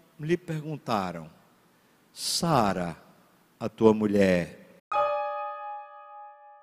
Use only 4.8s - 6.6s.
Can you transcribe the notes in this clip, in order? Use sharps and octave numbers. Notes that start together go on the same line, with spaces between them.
D5 G#5 D#6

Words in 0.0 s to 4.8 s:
lhe perguntaram: Sara, a tua mulher,